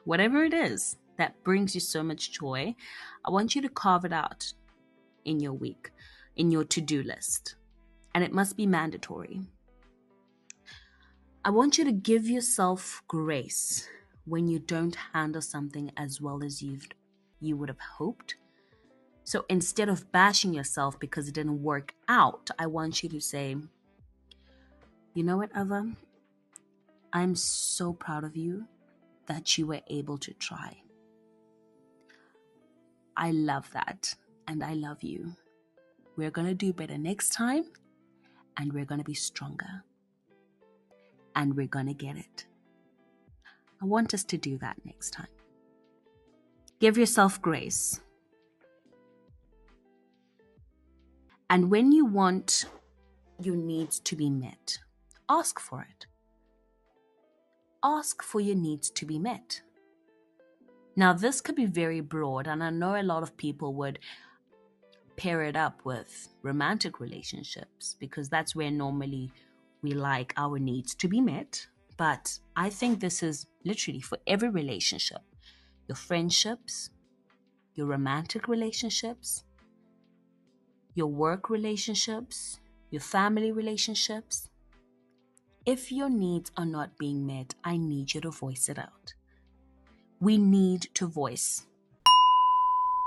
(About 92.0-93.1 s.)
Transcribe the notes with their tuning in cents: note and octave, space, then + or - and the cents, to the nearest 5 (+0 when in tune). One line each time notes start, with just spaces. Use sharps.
B5 +30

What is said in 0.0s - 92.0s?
Whatever it is, that brings you so much joy, I want you to carve it out in your week, in your to do list. And it must be mandatory. I want you to give yourself grace when you don't handle something as well as you've you would have hoped. So instead of bashing yourself because it didn't work out, I want you to say, you know what, Ava? I'm so proud of you that you were able to try. I love that. And I love you. We're going to do better next time. And we're going to be stronger. And we're going to get it. I want us to do that next time. Give yourself grace. And when you want your needs to be met, ask for it. Ask for your needs to be met. Now, this could be very broad, and I know a lot of people would pair it up with romantic relationships because that's where normally we like our needs to be met. But I think this is literally for every relationship your friendships, your romantic relationships, your work relationships, your family relationships. If your needs are not being met, I need you to voice it out we need to voice